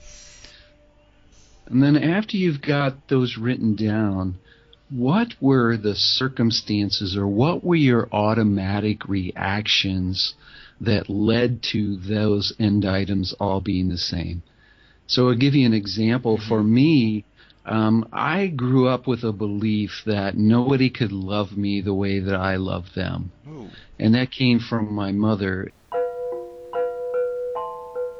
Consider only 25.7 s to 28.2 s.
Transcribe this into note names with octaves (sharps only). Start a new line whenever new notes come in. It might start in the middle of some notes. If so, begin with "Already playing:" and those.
B4 F5 B5
F4
B4 F5 B5
B4
E5 A5 C6
B4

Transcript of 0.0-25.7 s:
And then after you've got those written down, what were the circumstances or what were your automatic reactions that led to those end items all being the same? So I'll give you an example. For me, um, I grew up with a belief that nobody could love me the way that I love them, Ooh. and that came from my mother.